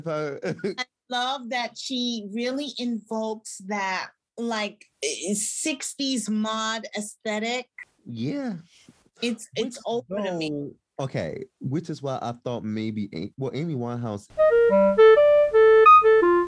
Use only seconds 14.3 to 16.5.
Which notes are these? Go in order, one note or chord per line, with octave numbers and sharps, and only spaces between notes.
D#5
A#4
G3
A4
D5
A4
D#6
A4
F4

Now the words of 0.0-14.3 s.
about? I love that she really invokes that like eh, 60s mod aesthetic. yeah. It's it's over to me. Okay, which is why I thought maybe well, Amy Winehouse